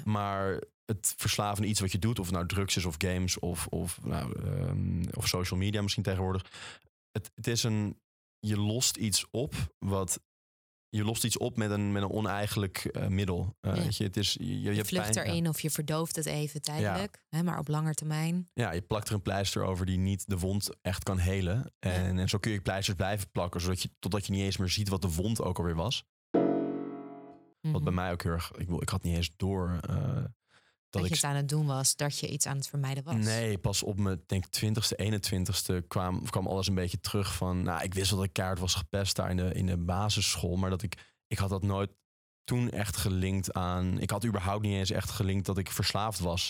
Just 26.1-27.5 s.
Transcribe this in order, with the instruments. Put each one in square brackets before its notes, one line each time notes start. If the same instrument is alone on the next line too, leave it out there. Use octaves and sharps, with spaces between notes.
[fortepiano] C#3 F#3 A#3 D4 E4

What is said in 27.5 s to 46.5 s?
Wat Mhm. bij mij ook heel erg, ik, ik had niet eens door eh, dat, dat je het aan het doen was, dat je iets aan het vermijden was. Nee, pas op mijn denk 20ste, 21ste kwam, kwam alles een beetje terug van. Nou, ik wist dat ik kaart was gepest daar in de, in de basisschool, maar dat ik, ik had dat nooit toen echt gelinkt aan. Ik had überhaupt niet eens echt gelinkt dat ik verslaafd was.